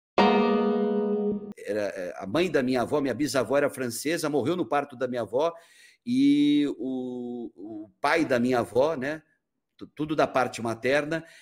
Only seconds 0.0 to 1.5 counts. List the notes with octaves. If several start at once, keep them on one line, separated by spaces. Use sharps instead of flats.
G#3 A#3 B3 A#5